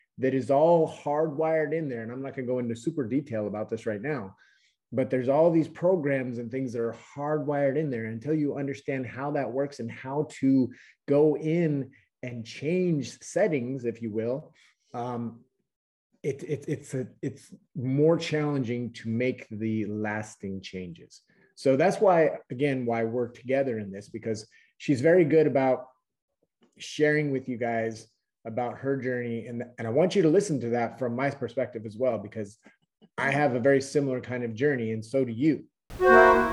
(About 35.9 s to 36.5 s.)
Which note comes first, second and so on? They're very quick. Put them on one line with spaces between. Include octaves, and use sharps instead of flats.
F#4 C5 A#3 E4